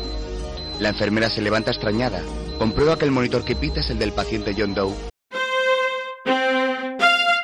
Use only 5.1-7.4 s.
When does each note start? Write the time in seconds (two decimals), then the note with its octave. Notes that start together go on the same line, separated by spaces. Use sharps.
5.33 C5
6.26 C4
7.00 F5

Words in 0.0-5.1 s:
La enfermera se levanta extrañada, comprueba que el monitor que pita es el del paciente John Doe